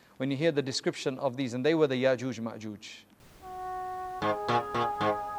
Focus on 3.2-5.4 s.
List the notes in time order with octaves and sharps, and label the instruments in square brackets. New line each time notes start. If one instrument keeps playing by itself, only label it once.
[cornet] F#4
[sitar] G#2 [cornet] G#4
[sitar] A#2
A#2
G#2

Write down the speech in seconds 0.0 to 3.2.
When you hear the description of these, and they were the Yajuj Ma'juj